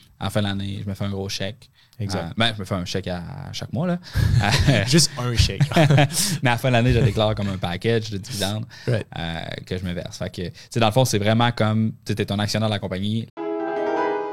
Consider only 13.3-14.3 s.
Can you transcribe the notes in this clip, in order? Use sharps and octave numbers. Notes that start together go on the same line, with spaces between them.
E4 G#4
G4
E4 G#4
D#4 G4
G4 A#4
G#4 B4